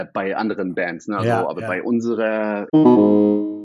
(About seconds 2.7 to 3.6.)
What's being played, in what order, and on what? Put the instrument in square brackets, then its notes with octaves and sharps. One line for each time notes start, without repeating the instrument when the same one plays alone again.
[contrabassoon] D#3
B2
G#2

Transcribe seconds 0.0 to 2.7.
bei anderen Bands, ne? Also, ja, aber ja. bei unserer,